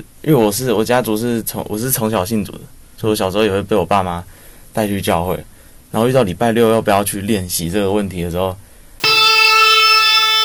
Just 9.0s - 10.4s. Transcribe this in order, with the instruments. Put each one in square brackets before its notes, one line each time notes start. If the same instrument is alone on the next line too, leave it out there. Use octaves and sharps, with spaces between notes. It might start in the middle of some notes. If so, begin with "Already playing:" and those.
[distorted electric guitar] A4 [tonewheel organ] E6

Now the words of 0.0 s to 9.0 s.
因为我是我家族是从我是从小信主的，所以我小时候也会被我爸妈带去教会，然后遇到礼拜六要不要去练习这个问题的时候。